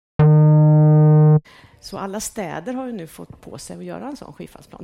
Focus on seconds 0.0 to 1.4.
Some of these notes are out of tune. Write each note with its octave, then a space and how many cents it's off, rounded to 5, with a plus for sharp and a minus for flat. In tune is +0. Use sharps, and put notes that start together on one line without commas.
D#3 -35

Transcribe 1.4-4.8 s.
Så alla städer har ju nu fått på sig att göra en sån skyfallsplan.